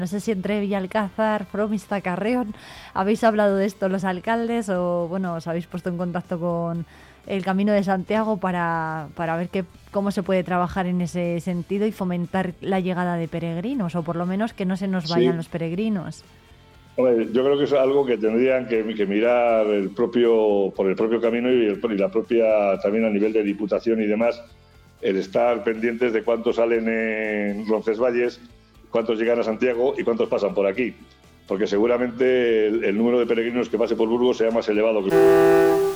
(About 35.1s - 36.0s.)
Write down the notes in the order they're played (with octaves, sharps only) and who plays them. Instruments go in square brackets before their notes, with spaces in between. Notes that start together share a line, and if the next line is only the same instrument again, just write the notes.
[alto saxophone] E3 [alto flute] G4